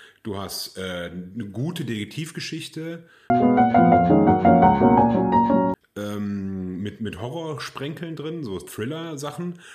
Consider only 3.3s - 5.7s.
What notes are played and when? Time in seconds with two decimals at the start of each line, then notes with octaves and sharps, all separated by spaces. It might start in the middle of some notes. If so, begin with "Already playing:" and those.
Already playing: B2 F5
3.40 G#3 B3
3.57 A#2 F#5
3.74 F3 B3 F5
3.92 F2 F5
4.09 D#3 G#3 C#4
4.27 F#2 F#5
4.44 F3 A#3 C#4 F5
4.62 C#2 F#5
4.80 B2 A#3 C#4
4.97 A#2 G#5
5.14 F#3 C#4
5.32 A#2 A#5
5.50 F#3 C#4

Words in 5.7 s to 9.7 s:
ähm, mit mit Horrorsprenkeln drin, so Thriller-Sachen.